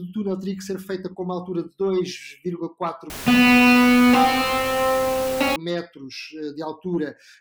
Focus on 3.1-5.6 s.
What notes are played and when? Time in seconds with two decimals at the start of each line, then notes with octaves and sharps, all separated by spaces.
3.28 B3
4.13 C4
5.40 C#4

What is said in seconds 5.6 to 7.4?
metros eh, de altura